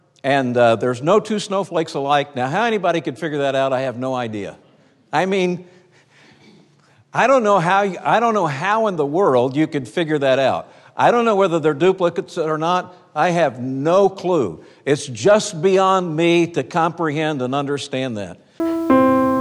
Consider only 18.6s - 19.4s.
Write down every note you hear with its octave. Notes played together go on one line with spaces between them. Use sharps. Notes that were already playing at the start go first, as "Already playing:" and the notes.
Already playing: E4
C4